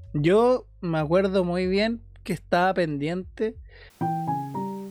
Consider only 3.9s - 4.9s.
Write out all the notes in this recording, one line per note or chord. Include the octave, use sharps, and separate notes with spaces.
E3 G5
C#3 G#5
G3 A#5